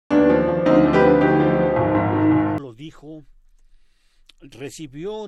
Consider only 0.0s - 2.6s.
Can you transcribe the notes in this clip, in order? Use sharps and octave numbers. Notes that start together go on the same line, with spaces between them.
D#2 B3 D4
F3
F3
D2 C4 D#4
F3
G4 B4
D3
D2 D#4 G4
F3
F3
G#1
G#2
D#3
G#1